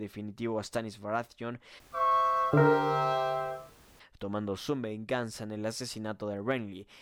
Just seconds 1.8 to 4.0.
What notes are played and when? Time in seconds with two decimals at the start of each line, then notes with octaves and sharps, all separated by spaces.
1.94 C5 E5 C#6
2.53 D3 G4 A#4 C5 E5